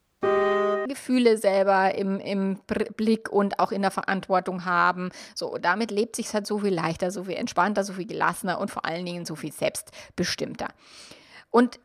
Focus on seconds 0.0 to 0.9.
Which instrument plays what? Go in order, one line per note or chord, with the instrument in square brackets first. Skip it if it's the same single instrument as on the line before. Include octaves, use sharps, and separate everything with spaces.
[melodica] G#3 D#5 [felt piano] G4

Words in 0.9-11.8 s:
Gefühle selber im, im Blick und auch in der Verantwortung haben haben. So, damit lebt sich halt so viel leichter, so viel entspannter, so viel gelassener und vor allen Dingen so viel selbstbestimmter. Und